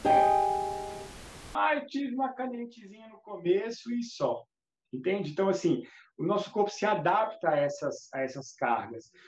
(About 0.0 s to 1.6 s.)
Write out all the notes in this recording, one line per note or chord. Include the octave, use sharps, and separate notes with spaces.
G4 G#4 D#5 G5 G#5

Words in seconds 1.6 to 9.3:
Ah, eu tive uma cadentezinha no começo e só. Entende? Então, assim, o nosso corpo se adapta a essas, a essas cargas.